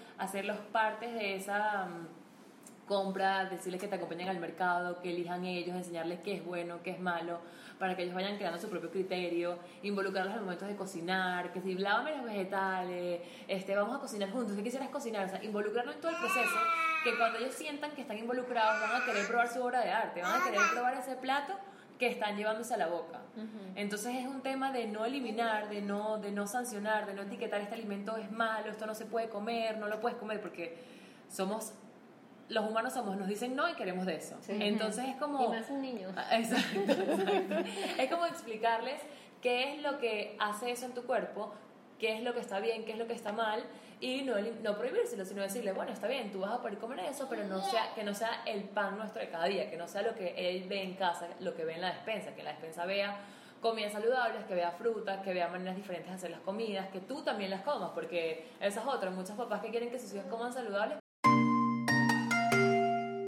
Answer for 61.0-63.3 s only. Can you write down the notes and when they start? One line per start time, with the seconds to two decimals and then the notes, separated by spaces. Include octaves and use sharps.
61.24 C3 A#3 D4 C6
61.88 C3 A#3 D4 A#5
62.09 A#5
62.31 F5
62.52 C3 A#3 G4 F5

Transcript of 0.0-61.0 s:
hacerlos partes de esa mm, compra, decirles que te acompañen al mercado, que elijan ellos, enseñarles qué es bueno, qué es malo, para que ellos vayan creando su propio criterio, involucrarlos en momentos de cocinar, que si lávame los vegetales, este, vamos a cocinar juntos, ¿qué quisieras cocinar? O sea, involucrarlos en todo el proceso, que cuando ellos sientan que están involucrados van a querer probar su obra de arte, van a querer probar ese plato que están llevándose a la boca. Entonces es un tema de no eliminar, de no, de no sancionar, de no etiquetar este alimento es malo, esto no se puede comer, no lo puedes comer, porque somos los humanos somos, nos dicen no y queremos de eso. Entonces es como... Y más un niño. Ah, exacto, exacto. es como explicarles qué es lo que hace eso en tu cuerpo, qué es lo que está bien, qué es lo que está mal y no, no prohibírselo, sino decirle, bueno, está bien, tú vas a poder comer eso, pero no sea, que no sea el pan nuestro de cada día, que no sea lo que él ve en casa, lo que ve en la despensa, que la despensa vea comidas saludables, que vea frutas, que vea maneras diferentes de hacer las comidas, que tú también las comas, porque esas otras, muchos papás que quieren que sus hijos coman saludables,